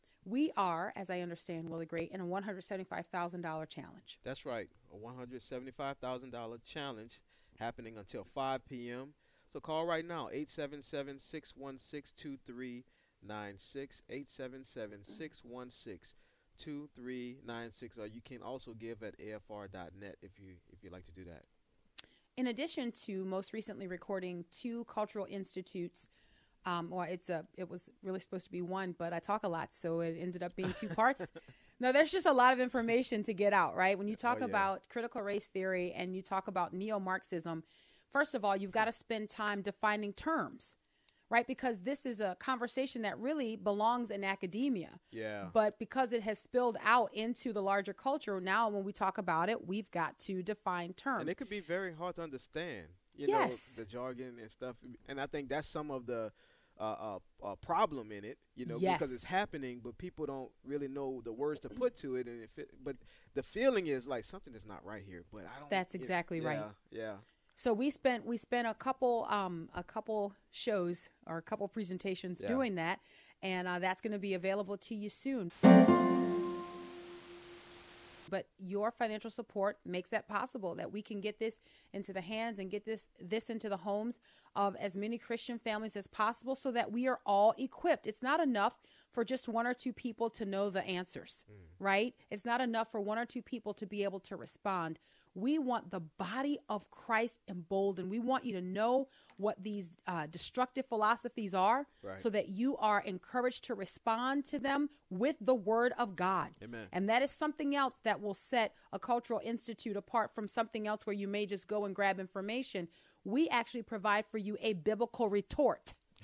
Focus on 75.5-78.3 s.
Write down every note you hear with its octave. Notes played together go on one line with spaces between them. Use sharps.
F3 F#3 A3 C4 D5
F4